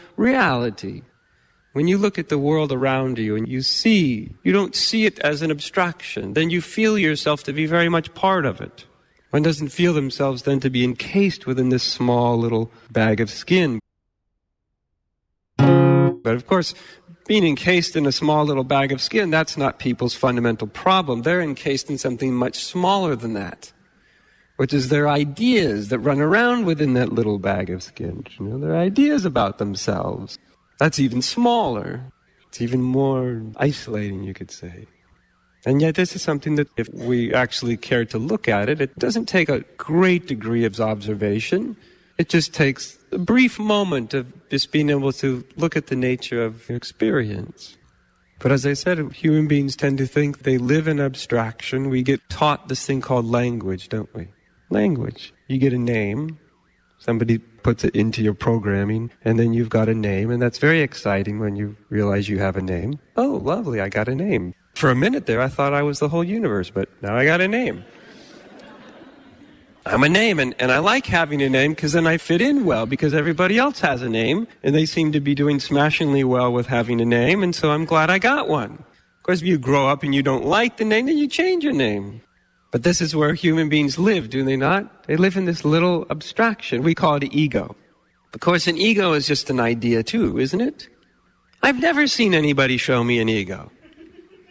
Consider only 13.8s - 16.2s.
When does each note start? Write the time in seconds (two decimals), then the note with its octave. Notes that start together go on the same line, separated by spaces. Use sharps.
15.59 C#3
15.63 F#3
15.67 F3